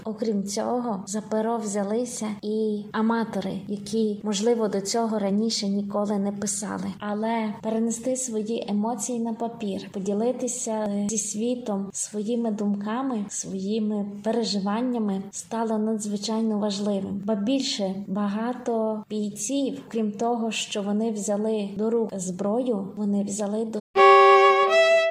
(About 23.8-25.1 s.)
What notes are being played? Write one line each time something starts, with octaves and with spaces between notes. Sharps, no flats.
G4 C#5
E5